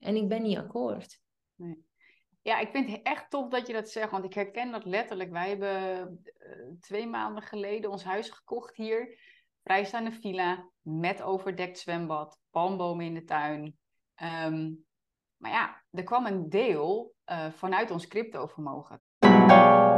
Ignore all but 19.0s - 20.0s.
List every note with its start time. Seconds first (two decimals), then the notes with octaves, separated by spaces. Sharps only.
19.22 G#2 B2 F#3 G3 E4 B5
19.49 C#5 D5 F5 G5 G#5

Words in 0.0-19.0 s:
En ik ben niet akkoord. Ja, ik vind het echt tof dat je dat zegt, want ik herken dat letterlijk. Wij hebben uh, twee maanden geleden ons huis gekocht hier vrijstaande villa met overdekt zwembad, palmbomen in de tuin. Ehm, maar ja, er kwam een deel uh, vanuit ons cryptovermogen.